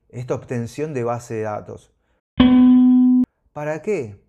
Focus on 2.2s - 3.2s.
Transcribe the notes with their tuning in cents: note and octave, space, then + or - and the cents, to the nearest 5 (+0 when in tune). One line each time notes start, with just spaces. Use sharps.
B3 +35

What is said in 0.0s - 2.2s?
Esta obtención de base de datos.